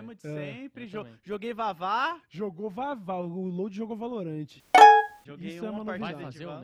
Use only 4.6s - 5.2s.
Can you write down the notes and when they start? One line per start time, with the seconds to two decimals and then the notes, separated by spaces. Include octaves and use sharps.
4.75 F#5
4.78 A4
4.81 G#5